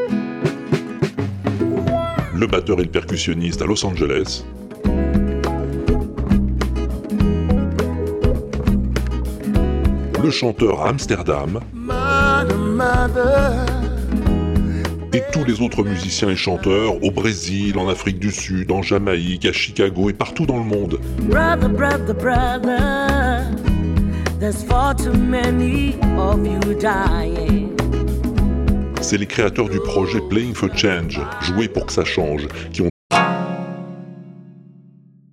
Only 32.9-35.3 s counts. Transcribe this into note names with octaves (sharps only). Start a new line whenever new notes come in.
C#3 F3 F#3 G#3 C#4